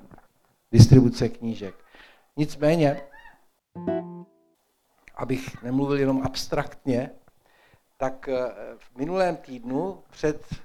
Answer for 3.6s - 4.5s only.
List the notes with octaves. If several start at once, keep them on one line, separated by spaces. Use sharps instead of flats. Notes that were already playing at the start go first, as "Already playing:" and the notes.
F3
E4 F#4